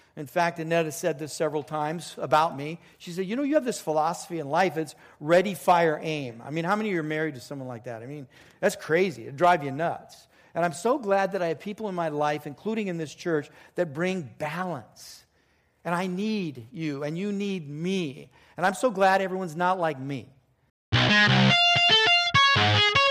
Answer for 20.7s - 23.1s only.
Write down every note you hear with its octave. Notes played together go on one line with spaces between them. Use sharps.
B1
G#3
C2
F5
F5
A4
F5
C#5
G#2
G#4
C#5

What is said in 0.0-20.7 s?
In fact, Annette has said this several times about me. She said, You know, you have this philosophy in life. It's ready, fire, aim. I mean, how many of you are married to someone like that? I mean, that's crazy. It'd drive you nuts. And I'm so glad that I have people in my life, including in this church, that bring balance. And I need you, and you need me. And I'm so glad everyone's not like me.